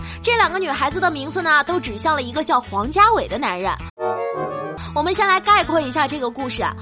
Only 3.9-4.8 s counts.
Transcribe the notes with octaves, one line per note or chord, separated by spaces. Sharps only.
A2 F#4 A#4 D#5 A5
A#4 C#5 F5
E2 A#2 D#3 F#4 G#4 C5
G#2 D3 G#4 C#5 D5 G#5
D#3 E3 G4 G5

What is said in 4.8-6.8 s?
我们先来概括一下这个故事：